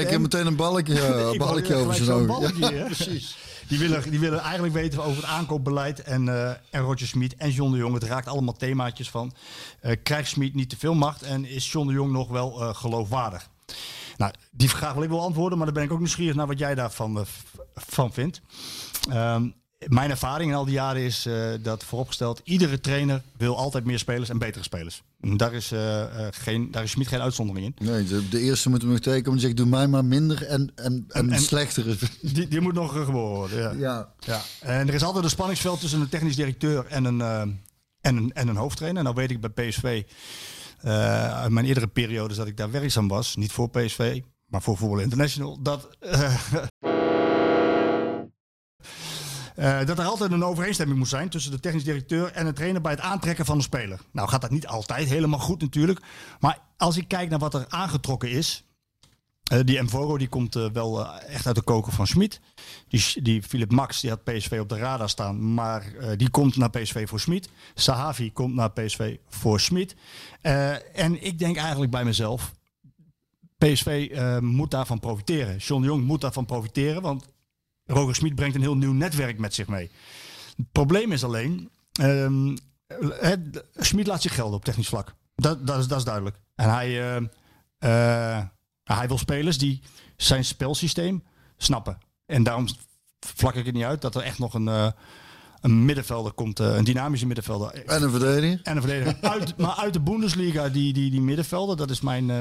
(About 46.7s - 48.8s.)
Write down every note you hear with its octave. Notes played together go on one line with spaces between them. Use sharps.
G2 A#2 C#3 E3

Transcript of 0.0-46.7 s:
denk je M- meteen een balkje, Ik uh, wou balkje over zijn ogen. Ja, precies. Die willen, die willen eigenlijk weten over het aankoopbeleid. En, eh en Roger Smit en John de Jong. Het raakt allemaal themaatjes van. eh krijgt Smit niet te veel macht? En is John de Jong nog wel eh, geloofwaardig? Nou, die vraag wil ik wel antwoorden. Maar dan ben ik ook nieuwsgierig naar wat jij daarvan eh, van vindt. Ehm, mijn ervaring in al die jaren is eh, dat vooropgesteld... iedere trainer wil altijd meer spelers en betere spelers. En daar is, eh, geen, daar is Smit geen uitzondering in. Nee, de, de eerste moet hem nog tekenen en zeggen, doe mij maar minder en, en, en, En- slechter. is- Die, die moet nog geboren worden. Ja. Ja. Ja, en er is altijd een spanningsveld tussen een technisch directeur en een, eh, en een, en een hoofdtrainer. Nou weet ik bij PSV, uit mijn eerdere periodes dat ik daar werkzaam was, niet voor PSV, maar voor Voetbal International, dat,